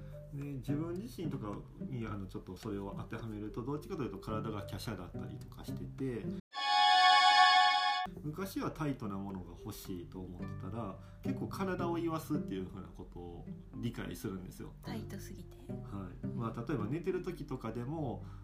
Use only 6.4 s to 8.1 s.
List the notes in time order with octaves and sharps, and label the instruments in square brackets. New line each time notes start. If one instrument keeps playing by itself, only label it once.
[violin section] F#5 G#5 C#6 G#6 A6